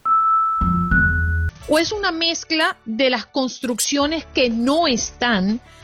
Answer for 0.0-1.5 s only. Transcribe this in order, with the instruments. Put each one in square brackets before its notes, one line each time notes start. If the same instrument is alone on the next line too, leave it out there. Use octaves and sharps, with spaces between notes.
[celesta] E6
[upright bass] F2
[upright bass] E2 [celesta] F#6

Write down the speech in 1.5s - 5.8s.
o es una mezcla de las construcciones que no están